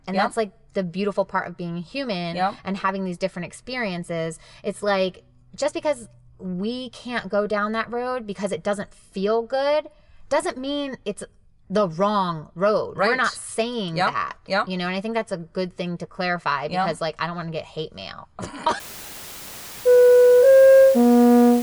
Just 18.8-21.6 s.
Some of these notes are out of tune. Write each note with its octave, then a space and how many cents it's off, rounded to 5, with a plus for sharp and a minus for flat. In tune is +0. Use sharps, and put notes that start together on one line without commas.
B4 -5
C5 +40
B3 -45